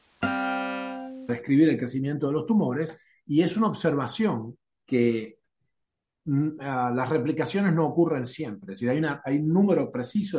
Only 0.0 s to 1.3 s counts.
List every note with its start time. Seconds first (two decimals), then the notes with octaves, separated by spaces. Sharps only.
0.23 G3 C4 F5 G5